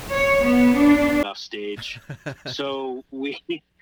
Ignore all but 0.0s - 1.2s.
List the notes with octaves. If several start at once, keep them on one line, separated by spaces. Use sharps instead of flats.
C#5
B3
D4